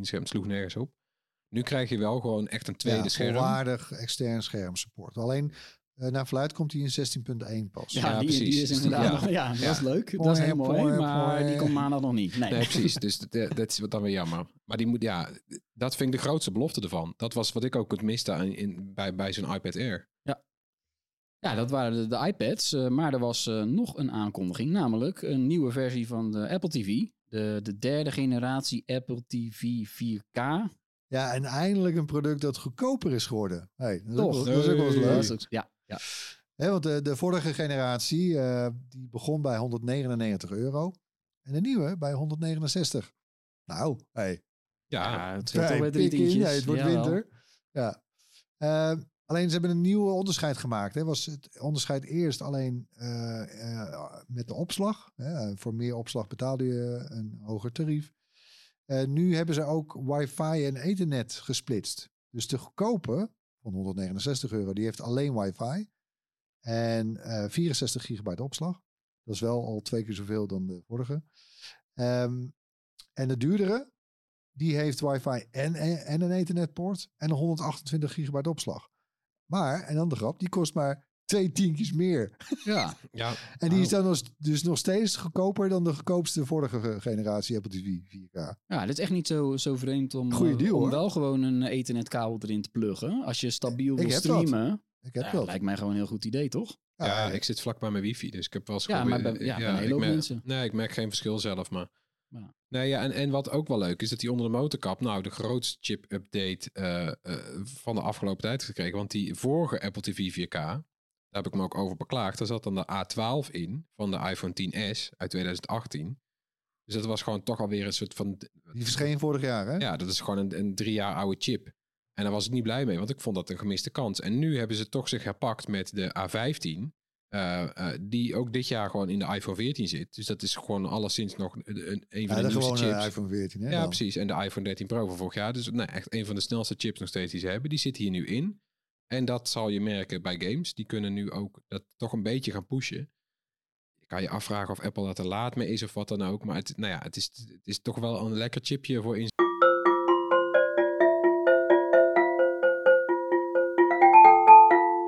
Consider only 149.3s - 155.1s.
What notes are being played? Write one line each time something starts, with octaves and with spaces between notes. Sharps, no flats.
F4 D6
C5 E6
F4 D6
F4 C6
C5 C6
C5 D5
F4 D5
F4 E5
F4
C5 E5
F4 D5
C5 E5
F4 F5
C5
C5
C5
F4
F4
C5
F4
F5
F4 G5
A5
A4 G5
A4 A5
F4 F5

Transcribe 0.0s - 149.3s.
scherm. Het sloeg nergens op. Nu krijg je wel gewoon echt een tweede ja, scherm. volwaardig extern scherm support. Alleen eh, naar verluid komt hij in 16.1 pas. ja, ja, die, die precies. is inderdaad Ja. nog- ja, dat Ja. is leuk. Dat is heel mooi, mooi, maar mooi. die komt maandag nog niet. Nee. Nee, precies. Dus dat, eh, dat is wat dan weer jammer. Maar die moet, ja, dat vind ik de grootste belofte ervan. Dat was wat ik ook het miste aan, in, bij, bij zo'n iPad Air. Ja, dat waren de, de iPads. eh, maar er was eh, nog een aankondiging, namelijk een nieuwe versie van de Apple TV. De, de derde generatie Apple TV 4K. Ja, en eindelijk een product dat goedkoper is geworden. Hey, dat, is ook Toch? wel- dat is ook wel eens leuk. Ja, ja. Hè, want de, de vorige generatie eh, die begon bij 199 euro. En de nieuwe bij 169. Nou, hey, Ja, het scheelt toch drie tientjes. Nee, het wordt winter. Ja. Eh, alleen ze hebben een nieuw onderscheid gemaakt. Hè. Was het onderscheid eerst alleen eh, eh, met de opslag. Hè. Voor meer opslag betaalde je een hoger tarief. Eh, nu hebben ze ook wifi en ethernet gesplitst. Dus de goedkope van 169 euro, die heeft alleen wifi. En eh 64 gigabyte opslag. Dat is wel al twee keer zoveel dan de vorige. Ehm, en de duurdere, die heeft wifi en, en een ethernetpoort en een 128 gigabyte opslag. Maar, en dan de grap, die kost maar twee tientjes meer. Ja, ja. En die is dan nog- dus nog steeds goedkoper dan de goedkoopste vorige generatie Apple TV 4K. ja dit is echt niet zo, zo vreemd om, Goeie eh, deal, om hoor. wel gewoon een ethernetkabel erin te pluggen. Als je stabiel Ik wil heb dat. streamen, Ik heb ja, dat. lijkt mij gewoon een heel goed idee, toch? Ja, ik zit vlak bij mijn wifi, dus ik heb wel eens Ja, maar bij- ja, bij een hele ik hoop merk- mensen. Nee, ik merk geen verschil zelf, maar... Ja. Nee, ja, en, en wat ook wel leuk is, dat die onder de motorkap nou de grootste chip-update eh, eh, van de afgelopen tijd gekregen. Want die vorige Apple TV 4K, daar heb ik me ook over beklaagd, daar zat dan de A12 in van de iPhone 10s uit 2018. Dus dat was gewoon toch alweer een soort van... Die verscheen vorig jaar, hè? Ja, dat is gewoon een, een drie jaar oude chip. En daar was ik niet blij mee, want ik vond dat een gemiste kans. En nu hebben ze toch zich herpakt met de A15. eh, eh, die ook dit jaar gewoon in de iPhone 14 zit. Dus dat is gewoon alleszins nog een, een, Ja, van de, de nieuwste chips. iPhone 14, hè? ja, dan. precies. En de iPhone 13 Pro van vorig jaar. Dus nee, echt een van de snelste chips nog steeds die ze hebben. Die zit hier nu in. En dat zal je merken bij games. Die kunnen nu ook dat toch een beetje gaan pushen. Je kan je afvragen of Apple dat er laat mee is of wat dan ook. Maar het, nou ja, het, is, het is toch wel een lekker chipje voor in